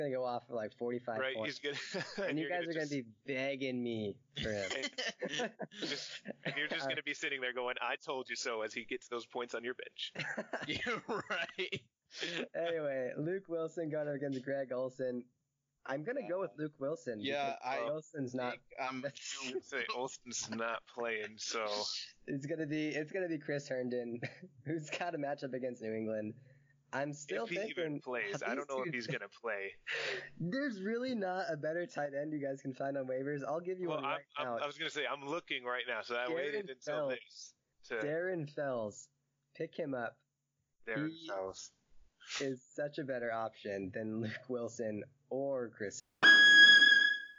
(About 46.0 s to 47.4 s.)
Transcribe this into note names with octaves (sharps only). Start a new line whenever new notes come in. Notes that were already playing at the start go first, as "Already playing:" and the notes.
G#6